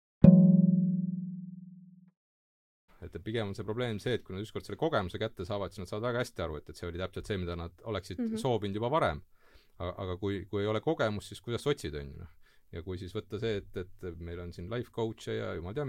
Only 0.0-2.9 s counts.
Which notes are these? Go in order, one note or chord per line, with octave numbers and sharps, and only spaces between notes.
E3 F#3 G#3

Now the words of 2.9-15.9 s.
just, et pigem on see probleem see, et kui nad ükskord selle kogemuse kätte saavad, siis nad saavad väga hästi aru, et, et see oli täpselt see, mida nad oleksid mm -hmm. soovinud juba varem. Aga, aga kui, kui ei ole kogemust, siis kuidas otsida, on ju, noh ja kui siis võtta see, et, et meil on siin life coach'e ja jumal tea,